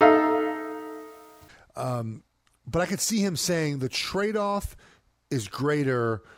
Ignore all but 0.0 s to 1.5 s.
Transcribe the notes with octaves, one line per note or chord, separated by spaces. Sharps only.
D#4 A4 E5 F5 A#5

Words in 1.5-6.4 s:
Um, but I could see him saying the trade off is greater